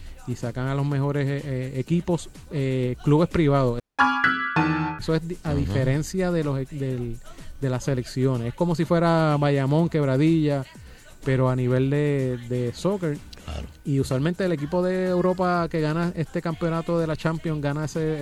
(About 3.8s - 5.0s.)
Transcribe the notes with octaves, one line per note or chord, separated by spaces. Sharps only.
G#5 B5 C#6 D6 F6 G#6
E6 F#6 G#6 B6
E2 D#3 A5 D#7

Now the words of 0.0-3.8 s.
y sacan a los mejores eh, eh, equipos, eh, clubes privados.